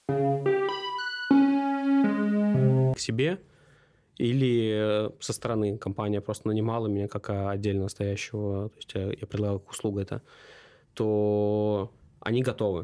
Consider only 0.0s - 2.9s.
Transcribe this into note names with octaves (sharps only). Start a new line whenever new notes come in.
C#3
G4
B5
F#6
C#4
G#3
C3